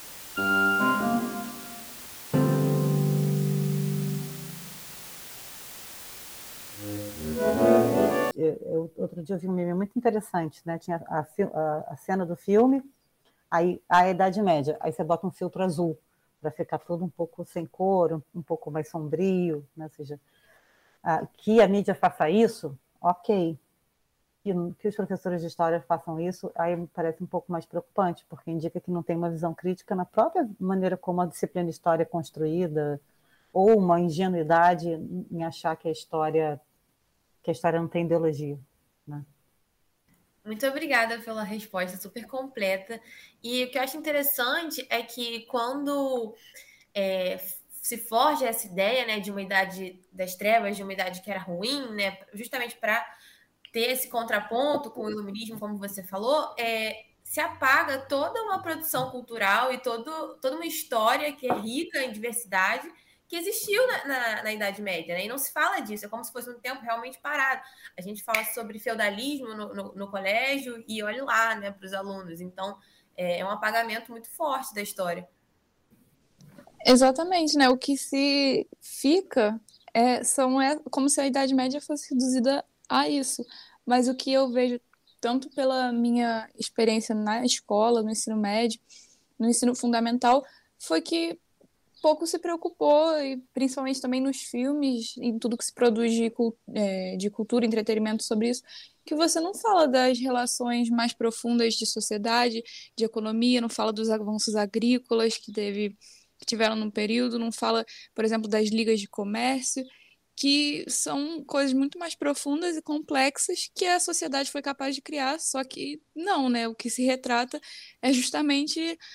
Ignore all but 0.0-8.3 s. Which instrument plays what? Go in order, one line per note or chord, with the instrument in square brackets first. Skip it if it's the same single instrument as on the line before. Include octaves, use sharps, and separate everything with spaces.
[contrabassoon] G2 [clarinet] F6
[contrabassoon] C3 [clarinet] G#3
[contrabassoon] G1 [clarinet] A#3
[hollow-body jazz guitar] D3 F3 G3 A3 B3 C4
[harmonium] G#2
D#2
F2 G#3 A3 B4
A#2 A3 B3 C#4
E2 C#3 G3 A3 B3 D4
C#5 D5